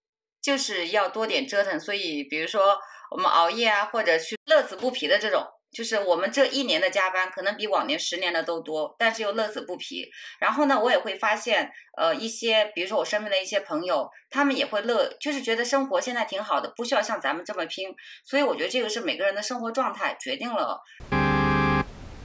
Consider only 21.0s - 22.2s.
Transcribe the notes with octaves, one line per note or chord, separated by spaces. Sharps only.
D2 G3 C4 G#4 D6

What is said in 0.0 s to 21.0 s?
就是要多点折腾，所以比如说我们熬夜啊，或者去乐此不疲的这种。就是我们这一年的加班，可能比往年十年的都多，但是又乐此不疲。然后呢，我也会发现，呃，一些比如说我身边的一些朋友，他们也会乐，就是觉得生活现在挺好的，不需要像咱们这么拼。所以我觉得这个是每个人的生活状态决定了，